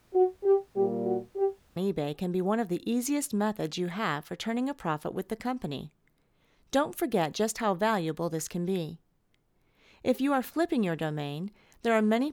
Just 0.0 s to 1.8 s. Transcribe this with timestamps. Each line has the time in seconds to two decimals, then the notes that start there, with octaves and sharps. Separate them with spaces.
0.13 F#4
0.44 G4
0.74 A#2 G3 A#3 G4
1.05 F#4
1.36 G4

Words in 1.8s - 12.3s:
eBay can be one of the easiest methods you have for turning a profit with the company. Don't forget just how valuable this can be. If you are flipping your domain, there are many